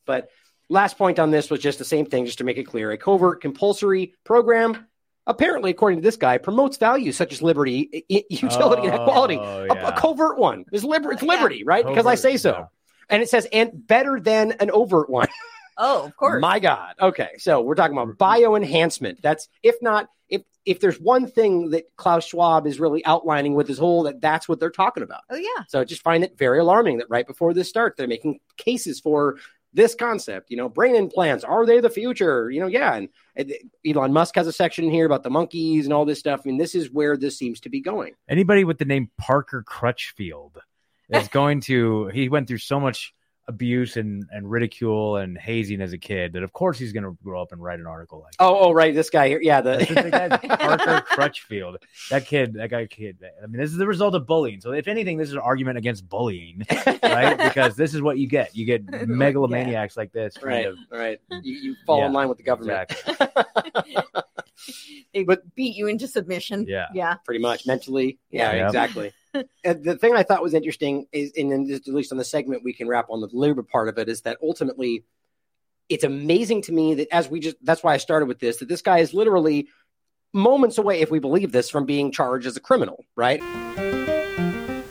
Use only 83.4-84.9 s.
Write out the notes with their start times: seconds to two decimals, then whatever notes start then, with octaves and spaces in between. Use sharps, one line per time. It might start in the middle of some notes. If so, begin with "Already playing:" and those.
Already playing: F4
83.54 A#3
83.77 G3 G4
83.92 C4
84.07 D#4
84.37 F3
84.53 A#3
84.68 C4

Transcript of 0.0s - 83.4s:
But last point on this was just the same thing, just to make it clear: a covert compulsory program. Apparently, according to this guy, promotes values such as liberty, i- i- utility, and Oh, equality. A- A, covert one is liber- it's Yeah. liberty, right? because I say so. Yeah. And it says, and better than an overt one. Oh, of course. My God. Okay, so we're talking about bio enhancement. That's if not if if there's one thing that Klaus Schwab is really outlining with his whole that that's what they're talking about. oh yeah. So I just find it very alarming that right before this starts, they're making cases for this concept. You know, brain implants are they the future? You know, yeah. And, and Elon Musk has a section here about the monkeys and all this stuff. I mean, this is where this seems to be going. Anybody with the name Parker Crutchfield is going to. He went through so much abuse and, and ridicule and hazing as a kid that of course he's going to grow up and write an article like. Oh, oh, right, this guy here, yeah. This is the guy, The Parker Crutchfield. That kid, that guy, kid. I mean, this is the result of bullying. So, if anything, this is an argument against bullying, right? Because this is what you get. You get megalomaniacs like this. right, of- right. You, you fall in line with the government. exactly. They But- beat you into submission. Yeah. Yeah. pretty much mentally. Yeah, Yeah. exactly. and the thing I thought was interesting is, and then at least on the segment we can wrap on the labor part of it, is that ultimately it's amazing to me that as we just that's why I started with this that this guy is literally moments away if we believe this from being charged as a criminal, right?